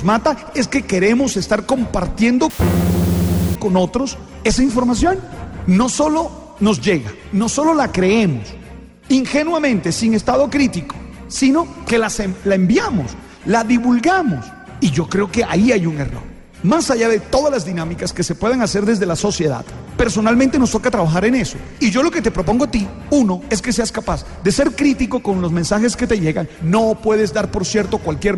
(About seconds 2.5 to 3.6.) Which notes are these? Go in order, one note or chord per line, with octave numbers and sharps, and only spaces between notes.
E2 G2 F3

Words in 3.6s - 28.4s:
con otros esa información. No solo nos llega, no solo la creemos ingenuamente, sin estado crítico, sino que la, la enviamos, la divulgamos. Y yo creo que ahí hay un error. Más allá de todas las dinámicas que se pueden hacer desde la sociedad, personalmente nos toca trabajar en eso. Y yo lo que te propongo a ti, uno, es que seas capaz de ser crítico con los mensajes que te llegan. No puedes dar por cierto cualquier